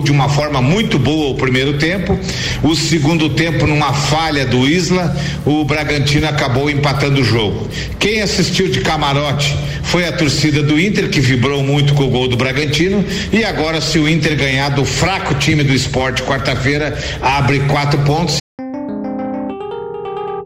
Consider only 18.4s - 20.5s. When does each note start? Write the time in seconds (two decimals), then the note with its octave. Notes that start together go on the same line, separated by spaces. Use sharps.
18.59 C4
18.74 D4
18.89 G#3
19.04 C4
19.19 C4
19.34 D4
19.49 G4
19.60 G#4
19.71 A#4
19.94 G#4
20.05 G4
20.17 G#4
20.28 G4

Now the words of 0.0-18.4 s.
de uma forma muito boa o primeiro tempo. O segundo tempo numa falha do Isla, o Bragantino acabou empatando o jogo. Quem assistiu de camarote foi a torcida do Inter que vibrou muito com o gol do Bragantino. E agora se o Inter ganhar do fraco time do esporte quarta-feira abre quatro pontos